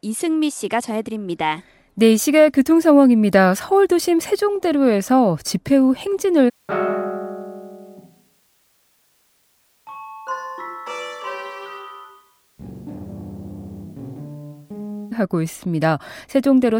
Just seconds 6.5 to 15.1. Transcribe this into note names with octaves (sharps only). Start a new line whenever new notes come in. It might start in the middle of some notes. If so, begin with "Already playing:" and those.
G3 G#3 F#4 E5
A5 C#6
C5 C6 F#6 A6
F4 C#6 E6 B6
B4 D5 A#5
G4 C#5 B5 C6
D#6 F#6 G7
C#2 F#2 A#2
E2 G2 A#2 D4
A#2 C#3
D3
G#3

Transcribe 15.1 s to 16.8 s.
하고 있습니다. 세종대로